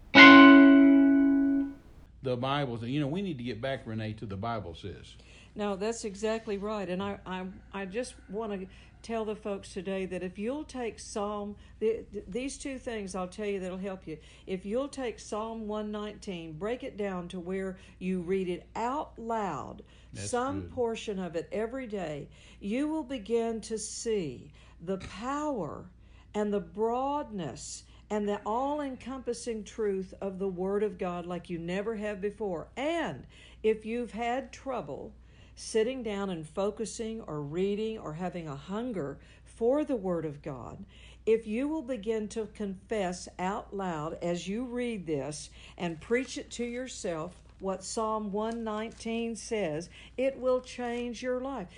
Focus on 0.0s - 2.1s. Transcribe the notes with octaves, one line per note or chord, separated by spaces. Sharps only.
C#4 E4 F#5 A#5 C6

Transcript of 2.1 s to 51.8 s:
the Bible says. You know we need to get back Renee to the Bible says. No, that's exactly right. And I, I, I just want to tell the folks today that if you'll take Psalm, the, th- these two things I'll tell you that'll help you. If you'll take Psalm 119, break it down to where you read it out loud, That's some good. portion of it every day, you will begin to see the power and the broadness and the all encompassing truth of the Word of God like you never have before. And if you've had trouble sitting down and focusing or reading or having a hunger for the Word of God, if you will begin to confess out loud as you read this and preach it to yourself, what Psalm 119 says, it will change your life.